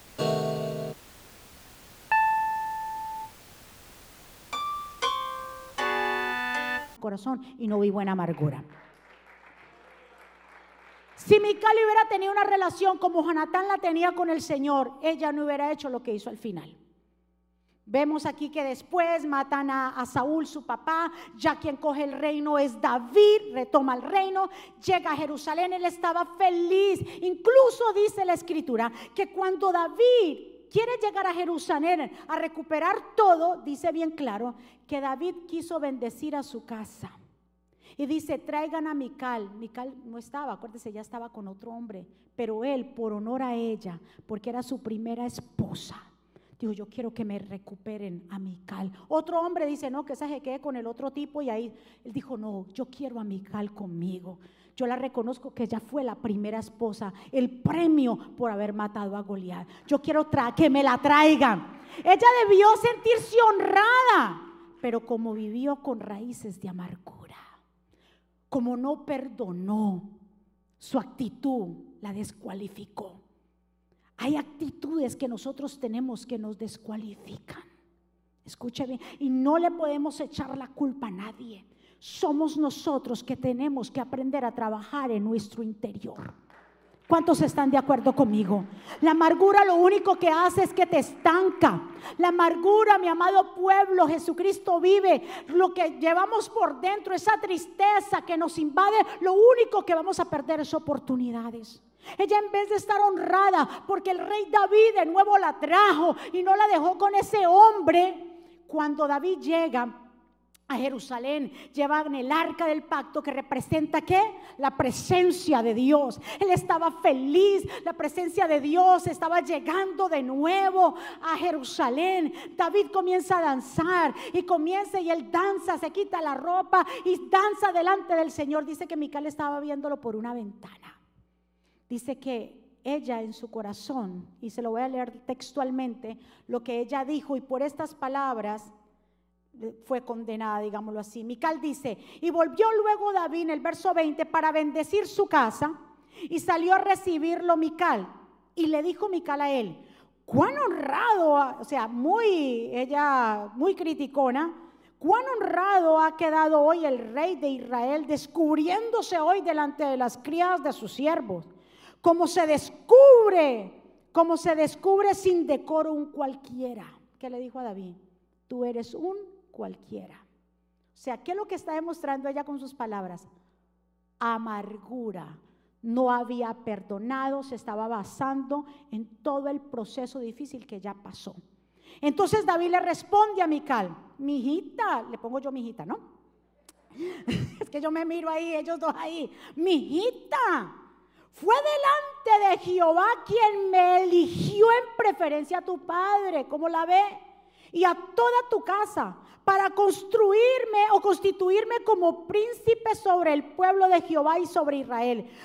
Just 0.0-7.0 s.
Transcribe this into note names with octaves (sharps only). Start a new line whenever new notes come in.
C3 D#3 A3 B3 F#4
A5
D6
C5 C#6 D6
B3 F#4 G#4 D5 A5
D4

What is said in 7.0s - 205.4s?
corazón y no vivo en amargura. Si Mical hubiera tenido una relación como Jonatán la tenía con el Señor, ella no hubiera hecho lo que hizo al final. Vemos aquí que después matan a, Saúl, su papá, ya quien coge el reino es David, retoma el reino, llega a Jerusalén, él estaba feliz. Incluso dice la escritura que cuando David quiere llegar a Jerusalén a recuperar todo, dice bien claro que David quiso bendecir a su casa. Y dice, traigan a Mical. Mical no estaba, acuérdese, ya estaba con otro hombre. Pero él, por honor a ella, porque era su primera esposa, dijo, yo quiero que me recuperen a Mical. Otro hombre dice, no, que se quede con el otro tipo. Y ahí él dijo, no, yo quiero a Mical conmigo. Yo la reconozco que ella fue la primera esposa, el premio por haber matado a Goliat. Yo quiero que me la traigan. Ella debió sentirse honrada, pero como vivió con raíces de amargura como no perdonó, su actitud la descualificó. Hay actitudes que nosotros tenemos que nos descualifican. Escuche bien, y no le podemos echar la culpa a nadie. Somos nosotros que tenemos que aprender a trabajar en nuestro interior. ¿Cuántos están de acuerdo conmigo? La amargura lo único que hace es que te estanca. La amargura, mi amado pueblo, Jesucristo vive. Lo que llevamos por dentro, esa tristeza que nos invade, lo único que vamos a perder es oportunidades. Ella en vez de estar honrada, porque el rey David de nuevo la trajo y no la dejó con ese hombre, cuando David llega, a Jerusalén, llevaban el arca del pacto que representa qué? La presencia de Dios. Él estaba feliz, la presencia de Dios estaba llegando de nuevo a Jerusalén. David comienza a danzar y comienza y él danza, se quita la ropa y danza delante del Señor. Dice que Mical estaba viéndolo por una ventana. Dice que ella en su corazón, y se lo voy a leer textualmente, lo que ella dijo y por estas palabras fue condenada, digámoslo así. Mical dice, y volvió luego David en el verso 20 para bendecir su casa y salió a recibirlo Mical. Y le dijo Mical a él, cuán honrado, o sea, muy, ella muy criticona, cuán honrado ha quedado hoy el rey de Israel descubriéndose hoy delante de las criadas de sus siervos, como se descubre, como se descubre sin decoro un cualquiera. ¿Qué le dijo a David? Tú eres un cualquiera. O sea, ¿qué es lo que está demostrando ella con sus palabras? Amargura. No había perdonado, se estaba basando en todo el proceso difícil que ya pasó. Entonces David le responde a Mical, mi hijita, le pongo yo mi hijita, ¿no? es que yo me miro ahí, ellos dos ahí, mi hijita, fue delante de Jehová quien me eligió en preferencia a tu padre, ¿cómo la ve? Y a toda tu casa para construirme o constituirme como príncipe sobre el pueblo de Jehová y sobre Israel.